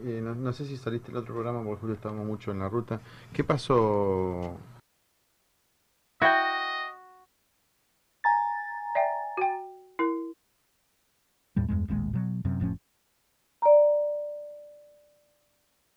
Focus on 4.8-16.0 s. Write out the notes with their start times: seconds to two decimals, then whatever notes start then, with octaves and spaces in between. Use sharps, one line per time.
6.22 E4 F#4 D#5 G5
8.24 G#5 A#5 A6
8.95 D5 E5 G5
9.37 F#4 G5
9.99 E4 A#4
11.56 D#2 A2 G3
11.69 E2 G2 G#3
11.88 D#1 A1 D#2 G#3
12.13 B2 F#3
12.45 F#2 C3
12.60 F1 A2 F3 C#4
13.62 D5 A#5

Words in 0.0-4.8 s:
eh, no, no sé si saliste el otro programa porque justo estábamos mucho en la ruta. ¿Qué pasó